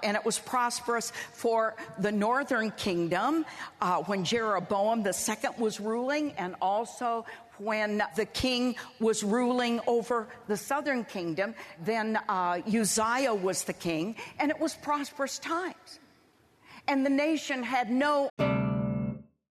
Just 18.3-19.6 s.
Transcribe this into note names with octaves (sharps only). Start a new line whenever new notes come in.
D2 C3 G3 D4 D5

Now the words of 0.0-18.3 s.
and it was prosperous for the northern kingdom uh, when Jeroboam the second was ruling, and also when the king was ruling over the southern kingdom, then uh, Uzziah was the king, and it was prosperous times and the nation had no